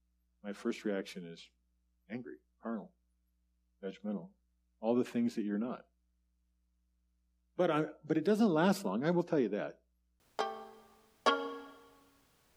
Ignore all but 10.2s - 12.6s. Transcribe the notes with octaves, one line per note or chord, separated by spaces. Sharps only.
A3 G4
C#4 A#4 C#5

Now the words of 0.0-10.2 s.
My first reaction is angry, carnal, judgmental, all the things that you're not. But I, but it doesn't last long. I will tell you that.